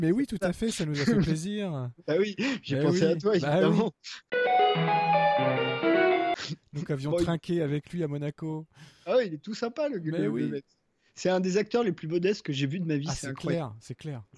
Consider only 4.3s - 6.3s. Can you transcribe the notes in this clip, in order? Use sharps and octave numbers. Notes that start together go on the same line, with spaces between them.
B4
F#5
G#4
E3
G#5
D5
C3
A#4
E4
F#4
F5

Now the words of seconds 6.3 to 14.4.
Nous qui avions Bon, il- trinqué avec lui à Monaco. Ah oui, il est tout sympa le, Mais le- oui. le mec. C'est un des acteurs les plus modestes que j'ai vu de ma vie. Ah, c'est clair, c'est clair,